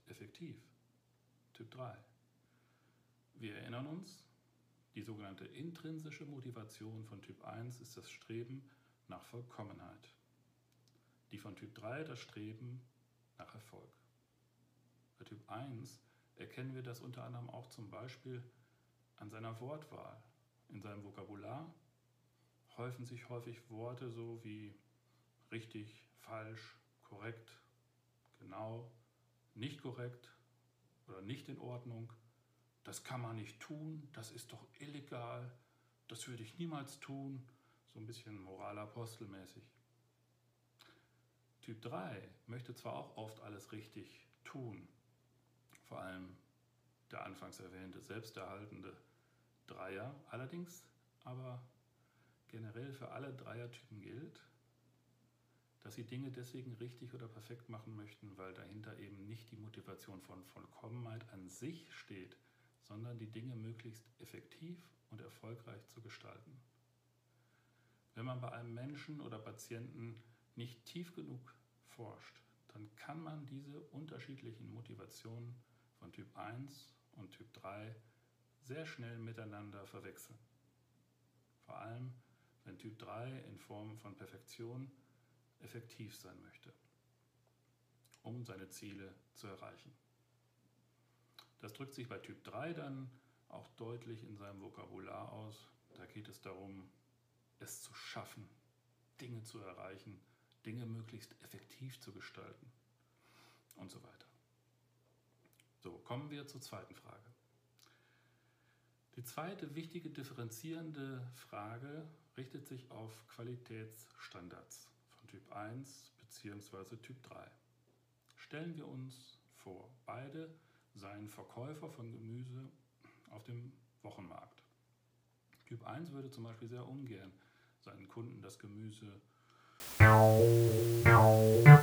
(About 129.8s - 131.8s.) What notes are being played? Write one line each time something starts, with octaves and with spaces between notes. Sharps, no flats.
A2
A#2
A2
A#2
A#2
A2
A#2
D3